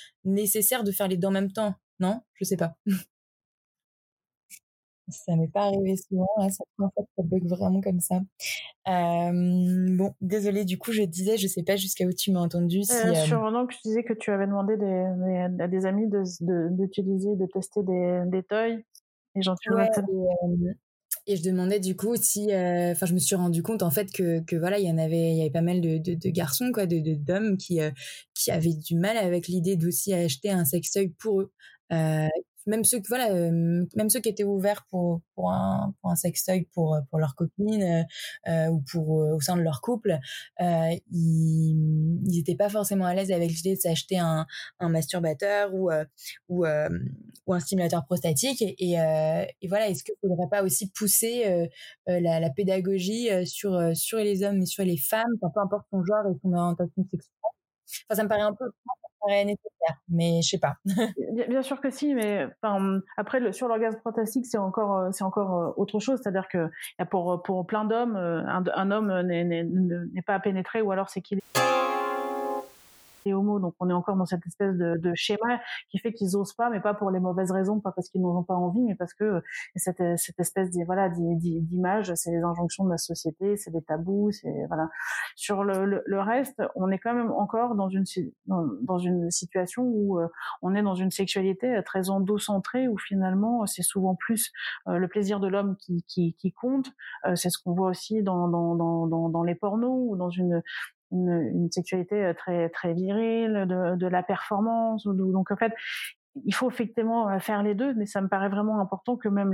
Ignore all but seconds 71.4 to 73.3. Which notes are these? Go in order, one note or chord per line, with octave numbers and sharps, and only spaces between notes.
C4 C#4 F4 G#4